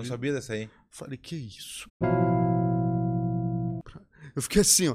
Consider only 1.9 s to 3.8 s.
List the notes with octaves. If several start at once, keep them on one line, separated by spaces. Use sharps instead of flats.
A1 B2 F3 F#3 E4 F5